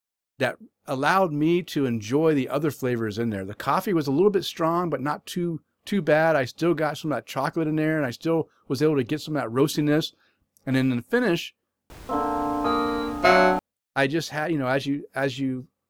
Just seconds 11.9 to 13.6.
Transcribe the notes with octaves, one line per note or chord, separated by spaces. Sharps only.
D3 A#3 C4
A#3 G#5 D#6
F#3 C4 D4 E5 F5